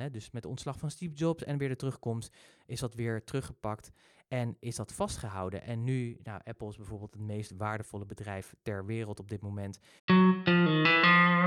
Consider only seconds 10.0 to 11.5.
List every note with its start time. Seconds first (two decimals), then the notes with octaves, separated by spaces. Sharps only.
10.10 F#3
10.47 F3
10.66 D#3
10.85 E3
11.03 F3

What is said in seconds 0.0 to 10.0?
Hè? Dus met de ontslag van Steve Jobs en weer de terugkomst is dat weer teruggepakt en is dat vastgehouden. En nu, nou, Apple is bijvoorbeeld het meest waardevolle bedrijf ter wereld op dit moment.